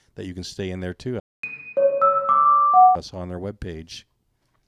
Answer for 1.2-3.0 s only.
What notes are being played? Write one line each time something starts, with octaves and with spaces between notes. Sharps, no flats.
D#7
C#5
E6
D6
F#5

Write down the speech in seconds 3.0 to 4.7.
I saw on their webpage.